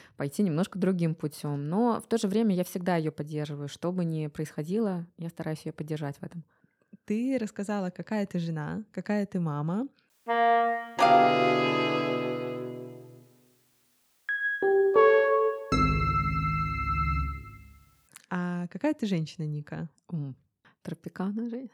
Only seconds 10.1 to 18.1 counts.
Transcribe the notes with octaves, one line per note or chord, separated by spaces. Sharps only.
A#3
B2 D3 F#3 E4 G4 G#4 F5
G#6
G4
A4 C#5
G#1 C#2 E6 C7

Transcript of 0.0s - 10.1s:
пойти немножко другим путем. Но в то же время я всегда ее поддерживаю, что бы ни происходило, я стараюсь ее поддержать в этом. Ты рассказала, какая ты жена, какая ты мама,